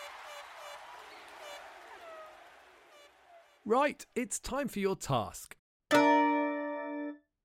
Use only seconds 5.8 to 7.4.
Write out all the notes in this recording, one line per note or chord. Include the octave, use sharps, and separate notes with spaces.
D4 A#4 D5 E5 A6